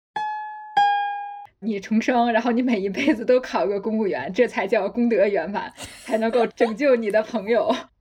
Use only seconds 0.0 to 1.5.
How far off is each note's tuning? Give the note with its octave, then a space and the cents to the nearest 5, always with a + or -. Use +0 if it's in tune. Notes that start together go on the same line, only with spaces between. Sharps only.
G#5 +45
G#5 -35